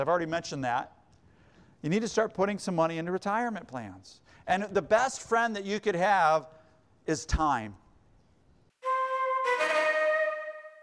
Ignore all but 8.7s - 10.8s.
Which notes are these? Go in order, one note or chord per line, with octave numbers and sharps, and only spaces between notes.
C5
B4
D#5
E5
D#5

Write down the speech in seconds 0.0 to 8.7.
I've already mentioned that. You need to start putting some money into retirement plans. And the best friend that you could have is time.